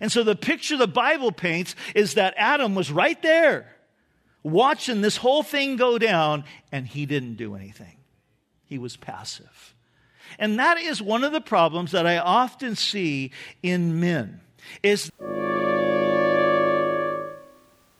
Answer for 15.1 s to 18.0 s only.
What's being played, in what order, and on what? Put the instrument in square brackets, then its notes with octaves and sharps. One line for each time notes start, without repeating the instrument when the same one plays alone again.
[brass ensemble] G#1 G#3 F4 C#5 D5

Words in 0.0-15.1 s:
And so the picture the Bible paints is that Adam was right there watching this whole thing go down and he didn't do anything. He was passive. And that is one of the problems that I often see in men is